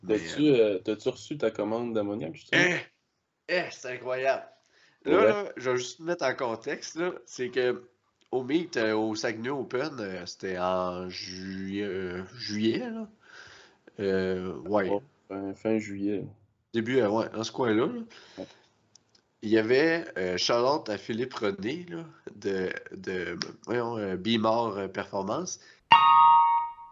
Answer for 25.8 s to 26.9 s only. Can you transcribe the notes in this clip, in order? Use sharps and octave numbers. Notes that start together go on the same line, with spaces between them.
A#5 C#6 D#6